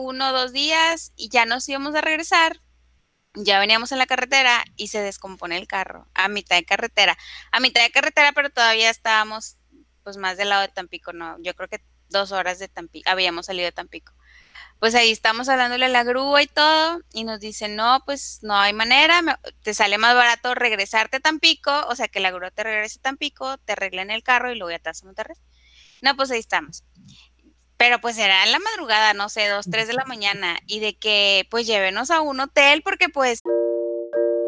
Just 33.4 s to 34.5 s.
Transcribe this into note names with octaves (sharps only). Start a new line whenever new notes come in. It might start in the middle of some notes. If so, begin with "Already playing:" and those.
F4 A#4 D5
F4 A#4 D5